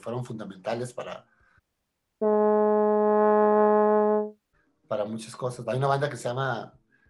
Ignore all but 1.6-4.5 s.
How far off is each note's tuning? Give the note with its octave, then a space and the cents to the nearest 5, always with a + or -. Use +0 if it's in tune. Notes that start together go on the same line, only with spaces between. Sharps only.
G#3 +30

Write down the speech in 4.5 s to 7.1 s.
para muchas cosas. Hay una banda que se llama